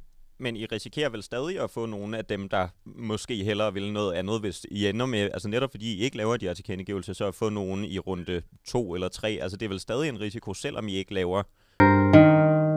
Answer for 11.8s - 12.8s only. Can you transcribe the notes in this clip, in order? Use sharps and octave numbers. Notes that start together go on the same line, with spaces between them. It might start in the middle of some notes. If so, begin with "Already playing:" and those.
Already playing: G2 A#4 C5
D#3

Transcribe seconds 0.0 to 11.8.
Men I risikerer vel stadig at få nogle af dem, der måske hellere vil noget andet, hvis I ender med, altså netop fordi I ikke laver de her tilkendegivelser, så at få nogen i runde to eller tre. Altså det er vel stadig en risiko, selvom I ikke laver